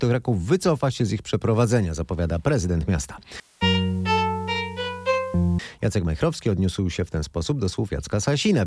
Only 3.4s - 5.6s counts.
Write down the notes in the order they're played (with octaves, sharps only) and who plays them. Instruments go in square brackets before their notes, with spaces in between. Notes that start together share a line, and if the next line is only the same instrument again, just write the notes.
[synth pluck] F#2 F#3 [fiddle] A#4
[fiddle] A4
A#4
B4
C5
[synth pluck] F2 F3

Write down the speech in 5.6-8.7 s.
Jacek Majchrowski odniósł się w ten sposób do słów Jacka Sasina.